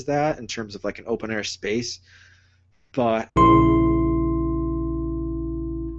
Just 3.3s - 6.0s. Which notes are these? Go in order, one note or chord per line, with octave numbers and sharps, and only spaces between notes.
A#1 C#3 E4 C6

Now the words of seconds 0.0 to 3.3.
that in terms of like an open air space, but